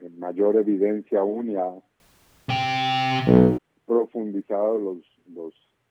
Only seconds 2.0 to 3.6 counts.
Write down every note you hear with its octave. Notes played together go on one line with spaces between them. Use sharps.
C3 G5
B1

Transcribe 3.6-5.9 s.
profundizado los, los